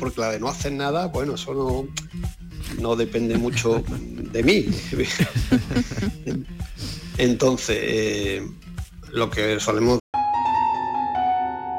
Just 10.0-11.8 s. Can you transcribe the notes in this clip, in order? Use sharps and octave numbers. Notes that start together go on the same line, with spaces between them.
G#5
A#5
A5
A#5
A5
G#5
F#5